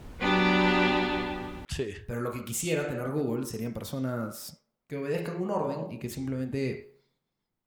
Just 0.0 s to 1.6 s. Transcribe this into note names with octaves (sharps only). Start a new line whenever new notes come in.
F#3 B3 D4 G4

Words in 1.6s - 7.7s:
sí. Pero lo que quisiera tener Google serían personas que obedezcan un orden y que simplemente...